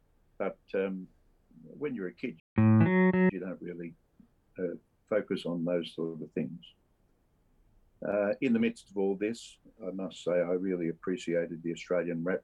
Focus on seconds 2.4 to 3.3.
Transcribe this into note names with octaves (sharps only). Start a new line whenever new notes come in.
A2
E3
F#3
F#3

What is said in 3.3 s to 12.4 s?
you don't really uh, focus on those sort of things. Uh, in the midst of all this, I must say I really appreciated the Australian